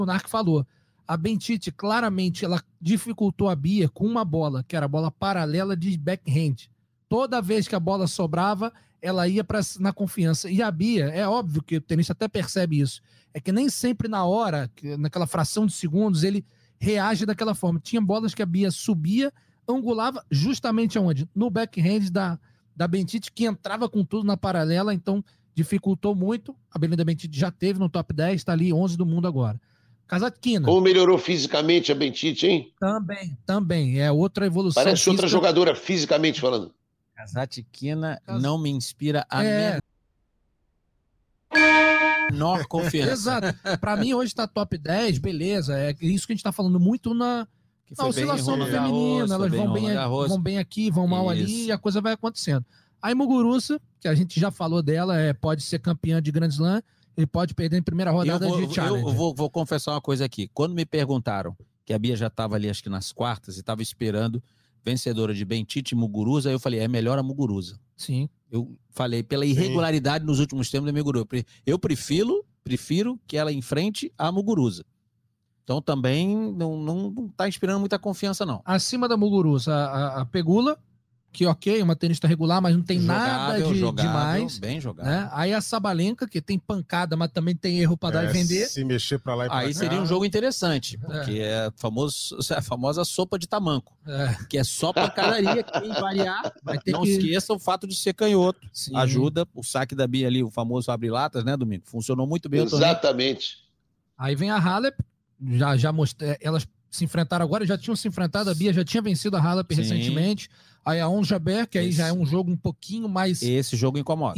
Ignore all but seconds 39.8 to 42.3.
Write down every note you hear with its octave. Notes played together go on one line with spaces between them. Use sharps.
D#4 G#6 D7